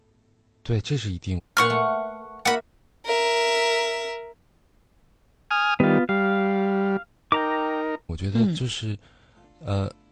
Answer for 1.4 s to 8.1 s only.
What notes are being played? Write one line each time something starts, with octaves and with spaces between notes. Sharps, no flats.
A#2 B4 F#5 C6 C#6 F6
A3
A#3 F#4 E5 F#5 B5
A#4 E5
G#5 D#6 F6
D#3 G3 B3 F4
G3 F5
D#4 A#4 G5 A#5 D6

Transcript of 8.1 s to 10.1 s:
我觉得就是，呃，